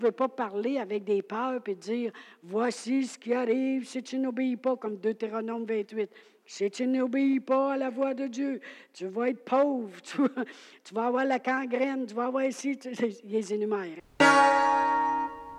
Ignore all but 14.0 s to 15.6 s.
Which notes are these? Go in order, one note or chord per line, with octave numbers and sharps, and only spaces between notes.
C#4 D#4 A#4